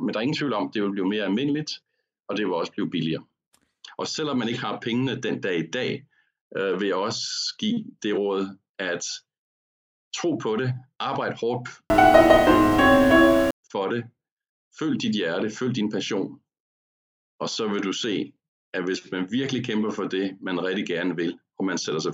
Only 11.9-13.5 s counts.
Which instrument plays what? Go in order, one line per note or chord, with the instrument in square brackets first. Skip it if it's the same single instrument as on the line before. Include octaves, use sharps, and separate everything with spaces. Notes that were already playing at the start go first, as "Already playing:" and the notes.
Already playing: [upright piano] G#2 E5
F#5
E4 D#5
D#5
G#2 C5
C4 C#5
E4 C#5